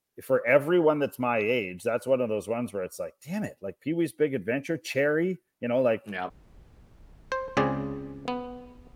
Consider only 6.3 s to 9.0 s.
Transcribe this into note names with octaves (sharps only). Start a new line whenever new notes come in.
C5
C#2 C#3 C4 G#4 D5
B3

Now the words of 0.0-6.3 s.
for everyone that's my age, that's one of those ones where it's like, damn it, like Pee Wee's Big Adventure, Cherry, you know, like Yeah.